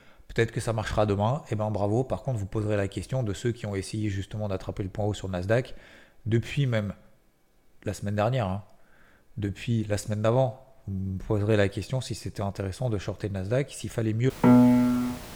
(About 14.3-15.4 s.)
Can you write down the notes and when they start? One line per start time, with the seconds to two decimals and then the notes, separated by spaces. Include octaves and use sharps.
14.44 B2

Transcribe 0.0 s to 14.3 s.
Peut-être que ça marchera demain, eh ben bravo. Par contre, vous poserez la question de ceux qui ont essayé justement d'attraper le point haut sur Nasdaq depuis même la semaine dernière, hein. depuis la semaine d'avant. Vous me poserez la question si c'était intéressant de shorter le Nasdaq, s'il fallait mieux